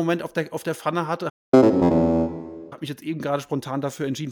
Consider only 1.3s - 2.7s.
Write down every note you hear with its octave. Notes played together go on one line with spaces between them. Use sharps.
C3
A2
F#2
F2
E2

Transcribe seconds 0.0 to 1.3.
Moment auf der, auf der Pfanne hatte.